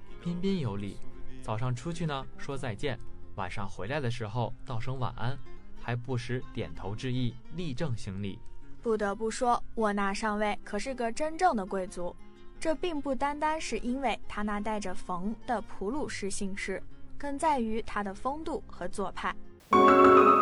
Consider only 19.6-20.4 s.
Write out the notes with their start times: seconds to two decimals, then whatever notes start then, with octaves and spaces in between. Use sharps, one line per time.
19.73 G#3 C#4 F#4 C#6
19.88 E6
20.04 E6
20.17 D#6